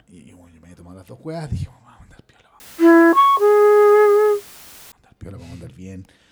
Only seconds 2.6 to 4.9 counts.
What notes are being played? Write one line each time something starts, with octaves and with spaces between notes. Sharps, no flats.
E4
C#6
G#4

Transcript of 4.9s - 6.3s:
a andar piola, vamos a andar bien.